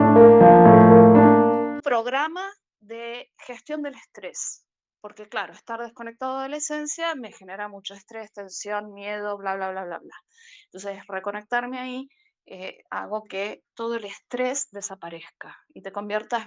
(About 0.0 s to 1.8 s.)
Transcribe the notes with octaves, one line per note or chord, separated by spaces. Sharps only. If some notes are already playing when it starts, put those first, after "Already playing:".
Already playing: A2 D4
A#3
F3
A2
A#3
D4